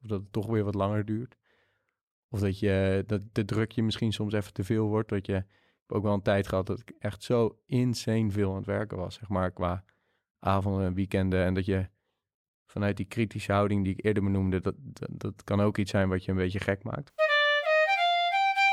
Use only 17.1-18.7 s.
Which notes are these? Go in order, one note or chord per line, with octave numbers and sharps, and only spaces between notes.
D#5
D5
F5
D#5
G5
F5
G5
G5